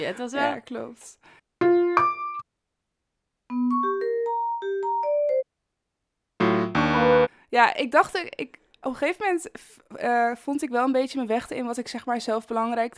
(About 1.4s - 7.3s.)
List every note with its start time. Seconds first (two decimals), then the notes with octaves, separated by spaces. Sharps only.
1.61 F4
1.97 D6
3.50 B3
3.71 C#6
3.83 G4
4.01 A#4
4.26 A#5
4.62 G4
4.83 A#5
5.03 D5
5.29 C5
6.40 A2 F#3 F4
6.75 D#2 D4 C#6
6.93 A#3 B4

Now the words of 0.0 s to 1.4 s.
Het was wel... Ja, klopt.